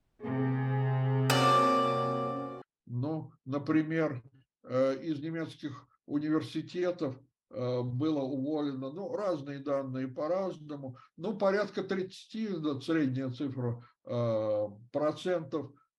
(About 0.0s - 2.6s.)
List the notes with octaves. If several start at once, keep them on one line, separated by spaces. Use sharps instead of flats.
C3 G#4
A#3 C4 C#4 F#4 D5